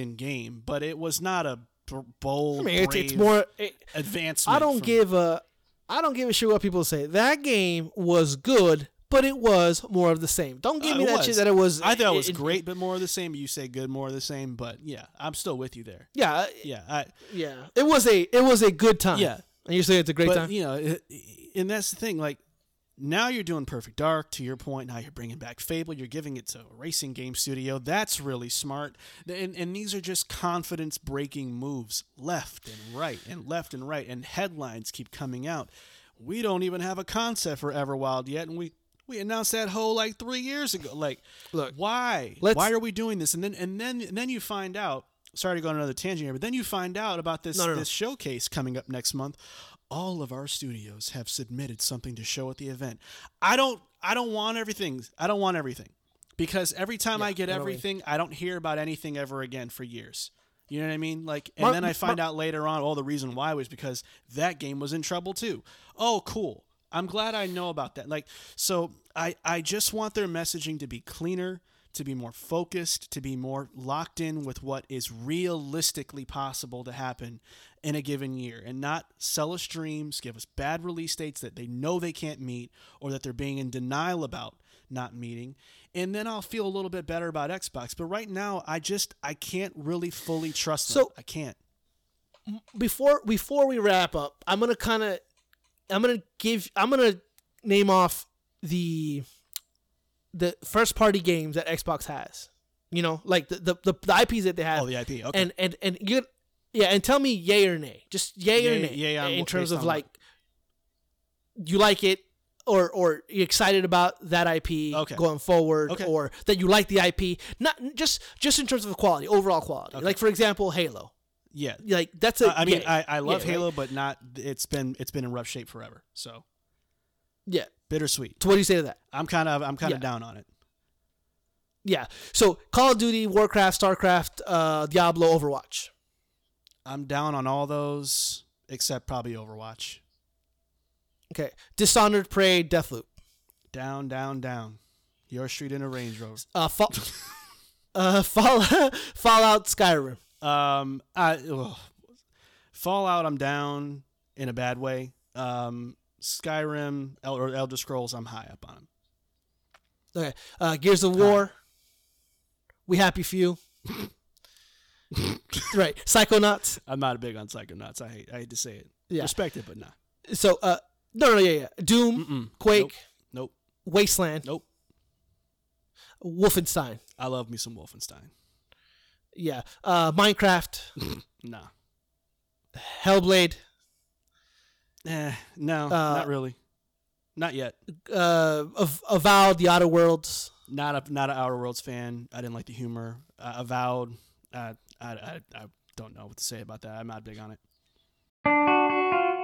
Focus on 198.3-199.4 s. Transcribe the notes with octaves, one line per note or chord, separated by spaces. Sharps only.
D4
F#4
F#4
F4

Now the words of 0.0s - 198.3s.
in game, but it was not a bold. I mean, it's, it's more. It, advancement. I don't from- give a I don't give a shit what people say. That game was good, but it was more of the same. Don't give Uh, me that was. shit that it was. I thought it was it- great, but more of the same. You say good, more of the same, but yeah, I'm still with you there. Yeah, Yeah, I, yeah. It was a it was a good time. Yeah. and you're saying it's a great but time. you know, and that's the thing. Like now you're doing Perfect Dark. To your point, now you're bringing back Fable. You're giving it to a racing game studio. That's really smart. And and these are just confidence breaking moves, left and right, and left and right. And headlines keep coming out. We don't even have a concept for Everwild yet, and we. We announced that whole like three years ago. Like, Look, why? why are we doing this? And then and then and then you find out. Sorry to go on another tangent here, but then you find out about this No, no, no. this showcase coming up next month. All of our studios have submitted something to show at the event. I don't I don't want everything. I don't want everything. Because every time I get I you- everything, I don't hear about anything ever again for years. You know what I mean? Like and then I find out later on, oh the reason why was because that game was in trouble too. Oh, cool. I'm glad I know about that. Like so I I just want their messaging to be cleaner, to be more focused, to be more locked in with what is realistically possible to happen in a given year and not sell us dreams, give us bad release dates that they know they can't meet or that they're being in denial about not meeting. And then I'll feel a little bit better about Xbox. But right now I just I can't really fully trust them. So- I can't. before before we wrap up, I'm gonna kind of I'm gonna give I'm gonna name off the the first party games that Xbox has. You know, like the the, the, the IPs that they have. Oh, the IP, okay. And and and you yeah, and tell me yay or nay. Just yay, or nay. yay on in terms of like you like it or or you're excited about that IP Okay. going forward Okay. or that you like the IP. Not just just in terms of the quality, overall quality. Like for example, Halo. Yeah. Like that's a I mean, yay. I, I love Yay, right? Halo, but not. It's been it's been in rough shape forever. So Yeah. Bittersweet. So what do you say to that? I'm kind of I'm kind of down on it. Yeah. So Call of Duty, Warcraft, Starcraft, uh, Diablo, Overwatch. I'm down on all those except probably Overwatch. Okay. Dishonored, Prey, Deathloop. Down, down, down. Your street in a Range Rover. Uh, Fall, uh, Fall, Fallout, Skyrim. Um, I, ugh. Fallout, I'm down in a bad way. Um, Skyrim El- or Elder Scrolls, I'm high up on them. Okay. Uh, Gears of War. We Happy Few. right. Psychonauts. I'm not big on Psychonauts. I hate I hate to say it. Yeah. Respect it, but nah. So, uh, no, no, yeah, yeah. Doom, Quake, Nope. Wasteland, Nope. Wolfenstein. I love me some Wolfenstein. Yeah. Uh, Minecraft, Nah. Hellblade, Eh, no, Uh, not really. Not yet. uh, Av- Avowed, The Outer Worlds. Not a not an Outer Worlds fan. I didn't like the humor. Uh, Avowed. Uh, I, I I don't know what to say about that. I'm not big on it.